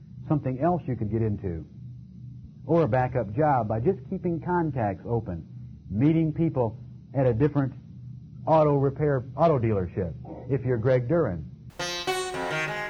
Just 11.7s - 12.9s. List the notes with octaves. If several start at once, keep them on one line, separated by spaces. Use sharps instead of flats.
F3
F#4
F2
D#3
G#3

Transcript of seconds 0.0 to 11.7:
something else you could get into, or a backup job by just keeping contacts open, meeting people at a different auto repair, auto dealership, if you're Greg Duran.